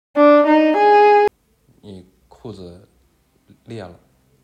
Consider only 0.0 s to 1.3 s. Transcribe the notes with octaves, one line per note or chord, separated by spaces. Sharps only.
D4
D#4
G#4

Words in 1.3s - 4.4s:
你裤子裂了，